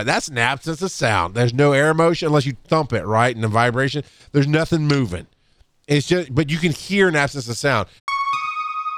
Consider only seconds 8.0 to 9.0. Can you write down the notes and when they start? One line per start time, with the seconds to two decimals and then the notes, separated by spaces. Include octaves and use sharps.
8.08 C#6
8.33 D#6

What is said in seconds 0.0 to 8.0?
That's an absence of sound. There's no air motion unless you thump it, right? And the vibration. There's nothing moving. It's just, but you can hear an absence of sound.